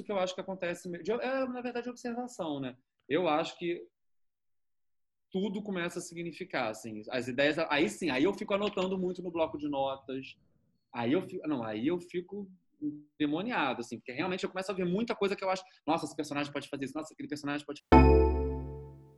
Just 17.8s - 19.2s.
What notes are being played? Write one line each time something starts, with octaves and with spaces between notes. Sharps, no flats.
C#2 C4 E4 F#4 A4 D#7